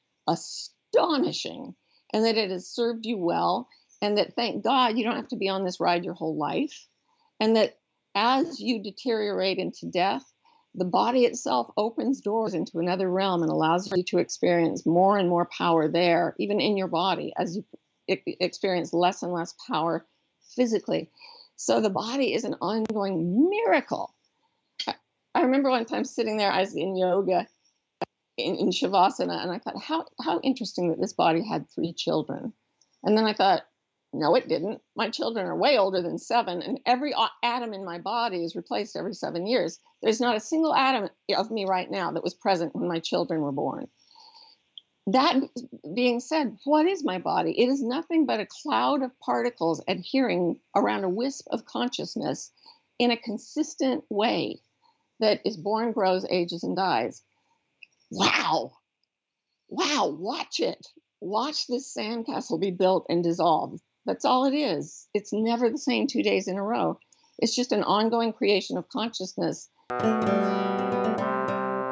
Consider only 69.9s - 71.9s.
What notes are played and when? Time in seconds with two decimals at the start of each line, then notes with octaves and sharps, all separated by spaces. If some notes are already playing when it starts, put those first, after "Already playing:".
Already playing: B2
69.99 G3
70.03 A3
70.22 F#3
70.26 G3
70.78 C4
70.92 B3
71.04 A3
71.18 C3 G3
71.48 G3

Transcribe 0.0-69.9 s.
astonishing, and that it has served you well, and that thank God you don't have to be on this ride your whole life, and that as you deteriorate into death, the body itself opens doors into another realm and allows you to experience more and more power there, even in your body, as you experience less and less power physically. So the body is an ongoing miracle. I remember one time sitting there, I was in yoga uh, in, in Shavasana, and I thought, how, how interesting that this body had three children. And then I thought, no, it didn't. My children are way older than seven, and every atom in my body is replaced every seven years. There's not a single atom of me right now that was present when my children were born that being said, what is my body? It is nothing but a cloud of particles adhering around a wisp of consciousness in a consistent way that is born, grows, ages, and dies. Wow. Wow. Watch it. Watch this sandcastle be built and dissolved. That's all it is. It's never the same two days in a row. It's just an ongoing creation of consciousness